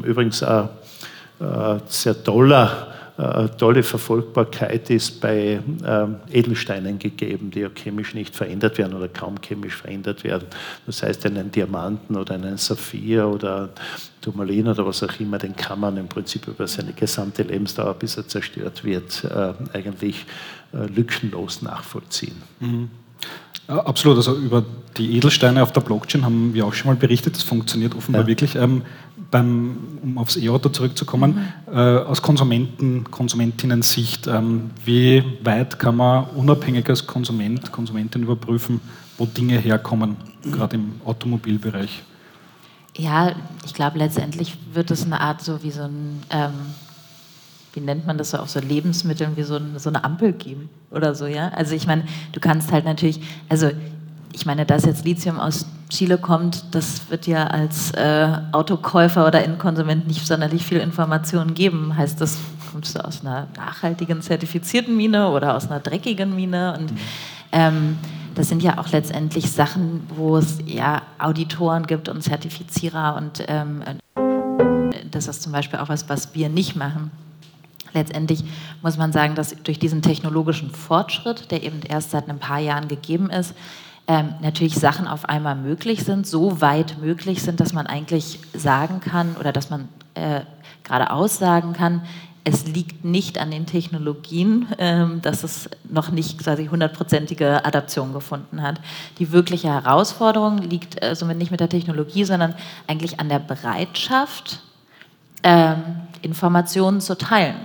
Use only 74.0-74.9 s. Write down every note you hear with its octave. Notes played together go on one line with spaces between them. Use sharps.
G#3 C4 C5
C4
E2 B3 B4